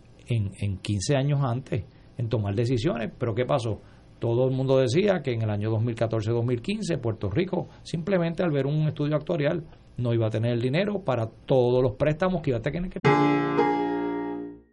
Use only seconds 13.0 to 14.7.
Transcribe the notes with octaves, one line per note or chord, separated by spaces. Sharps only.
A#1 D3 G#4
A#3 G#4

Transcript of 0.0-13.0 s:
en, en 15 años antes, tomar decisiones. Pero ¿qué pasó? Todo el mundo decía que en el año 2014-2015 Puerto Rico, simplemente al ver un estudio actuarial, no iba a tener el dinero para todos los préstamos que iba a tener que